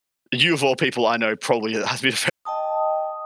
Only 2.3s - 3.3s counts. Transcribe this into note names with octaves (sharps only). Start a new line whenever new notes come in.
D#5 G5 A5 D#6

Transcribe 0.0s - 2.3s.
you of all people I know probably has been